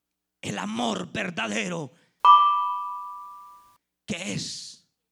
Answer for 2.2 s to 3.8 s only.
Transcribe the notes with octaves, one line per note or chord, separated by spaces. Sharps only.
B5 D6